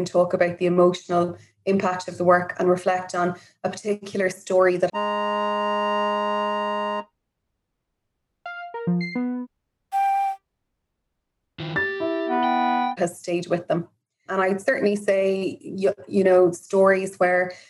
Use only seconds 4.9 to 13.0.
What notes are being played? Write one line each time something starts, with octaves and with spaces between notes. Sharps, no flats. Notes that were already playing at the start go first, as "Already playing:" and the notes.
G#3 A#5
F5
A#4
F3
C7
B3
G5
D#3 E4 F4
G4 A6
E4
B3
G5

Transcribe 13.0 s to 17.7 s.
has stayed with them. And I'd certainly say, you, you know, stories where